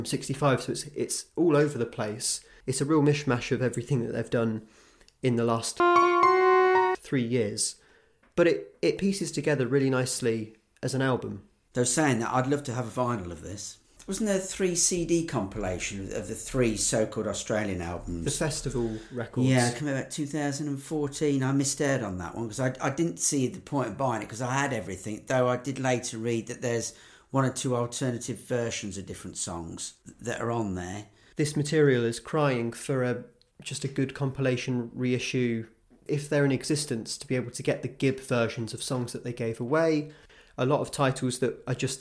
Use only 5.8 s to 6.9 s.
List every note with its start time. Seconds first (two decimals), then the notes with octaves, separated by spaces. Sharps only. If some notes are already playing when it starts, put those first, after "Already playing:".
Already playing: F4
5.96 C#6
6.23 F#4 C6
6.75 A#5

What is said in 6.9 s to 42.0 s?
three years. But it, it pieces together really nicely as an album. They were saying that I'd love to have a vinyl of this. Wasn't there a three CD compilation of, the three so-called Australian albums? The festival records. Yeah, coming out 2014. I missed out on that one because I, I didn't see the point of buying it because I had everything. Though I did later read that there's one or two alternative versions of different songs that are on there. This material is crying for a just a good compilation reissue if they're in existence to be able to get the Gibb versions of songs that they gave away. A lot of titles that are just